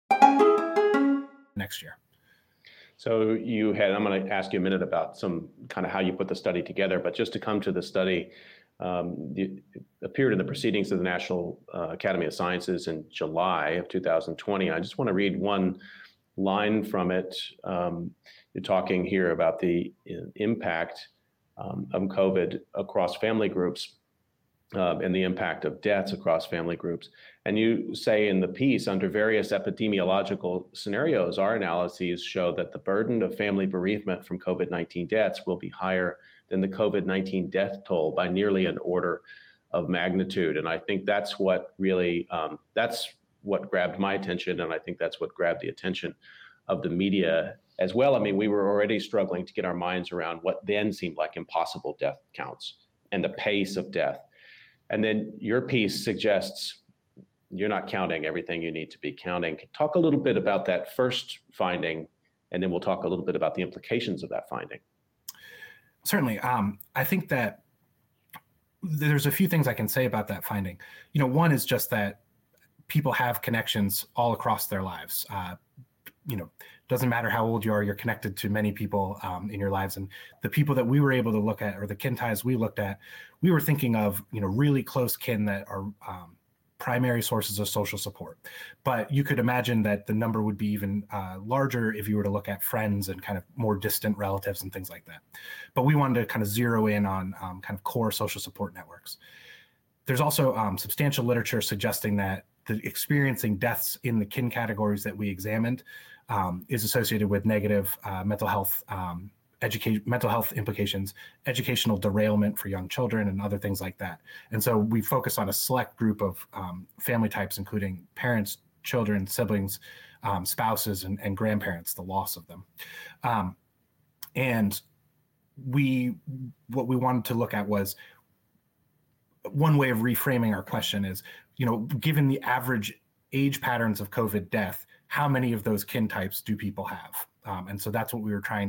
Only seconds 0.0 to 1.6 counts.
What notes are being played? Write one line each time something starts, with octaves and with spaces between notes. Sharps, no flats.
G5
C#4 G#5
E4 G#4
E4
G#4
C#4